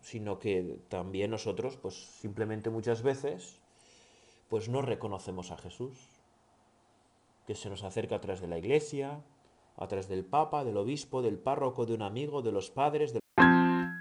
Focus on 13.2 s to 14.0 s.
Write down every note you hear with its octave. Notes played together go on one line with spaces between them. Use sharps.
F3 C4 G#6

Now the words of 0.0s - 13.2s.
sino que también nosotros, pues simplemente muchas veces, pues no reconocemos a Jesús, que se nos acerca a través de la iglesia, a través del Papa, del obispo, del párroco, de un amigo, de los padres, de